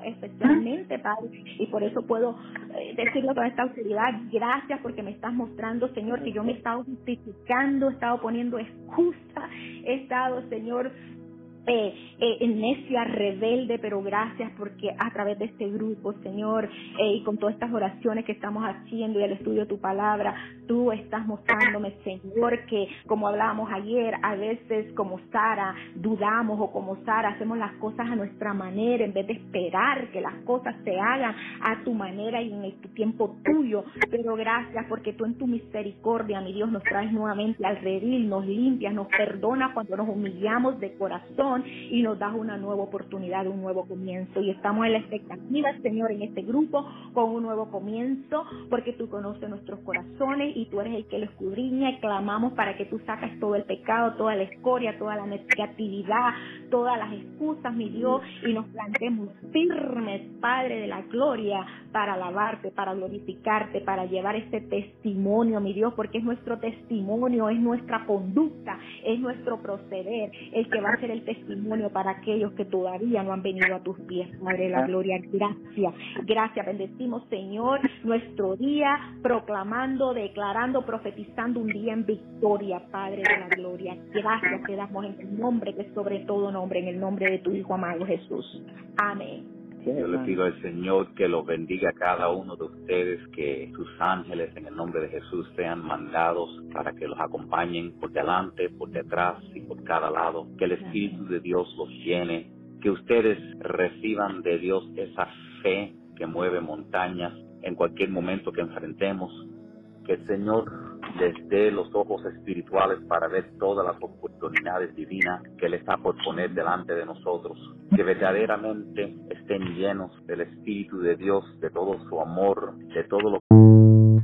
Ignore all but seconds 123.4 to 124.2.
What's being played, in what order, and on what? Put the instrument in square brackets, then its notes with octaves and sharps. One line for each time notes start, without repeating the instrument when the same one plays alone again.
[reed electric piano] A2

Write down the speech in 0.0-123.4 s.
especialmente, Padre, y por eso puedo eh, decirlo con esta autoridad. Gracias porque me estás mostrando, Señor, que yo me he estado justificando, he estado poniendo excusa, he estado, Señor, eh, eh, necia, rebelde, pero gracias porque a través de este grupo, Señor, eh, y con todas estas oraciones que estamos haciendo y el estudio de tu palabra, tú estás mostrándome, Señor, que como hablábamos ayer, a veces como Sara dudamos o como Sara hacemos las cosas a nuestra manera en vez de esperar que las cosas se hagan a tu manera y en el tiempo tuyo. Pero gracias porque tú en tu misericordia, mi Dios, nos traes nuevamente al redil, nos limpias, nos perdonas cuando nos humillamos de corazón y nos das una nueva oportunidad, un nuevo comienzo. Y estamos en la expectativa, Señor, en este grupo con un nuevo comienzo, porque tú conoces nuestros corazones y tú eres el que lo escudriña y clamamos para que tú saques todo el pecado, toda la escoria, toda la negatividad, todas las excusas, mi Dios, y nos plantemos firmes, Padre de la gloria, para alabarte, para glorificarte, para llevar este testimonio, mi Dios, porque es nuestro testimonio, es nuestra conducta, es nuestro proceder, el que va a ser el testimonio para aquellos que todavía no han venido a tus pies, Padre de la Gloria. Gracias, gracias. Bendecimos, Señor, nuestro día, proclamando, declarando, profetizando un día en victoria, Padre de la Gloria. Gracias te damos en el nombre que sobre todo nombre, en el nombre de tu Hijo amado Jesús. Amén. Yo le pido al Señor que los bendiga a cada uno de ustedes, que sus ángeles en el nombre de Jesús sean mandados para que los acompañen por delante, por detrás y por cada lado. Que el Espíritu de Dios los llene, que ustedes reciban de Dios esa fe que mueve montañas en cualquier momento que enfrentemos. Que el Señor les dé los ojos espirituales para ver todas las oportunidades divinas que Él está por poner delante de nosotros. Que verdaderamente estén llenos del Espíritu de Dios, de todo su amor, de todo lo